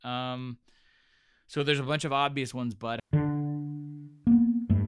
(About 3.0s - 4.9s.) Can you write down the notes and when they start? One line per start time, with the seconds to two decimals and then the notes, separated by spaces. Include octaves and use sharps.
3.13 D3
4.27 A#3 B3
4.70 G2 A3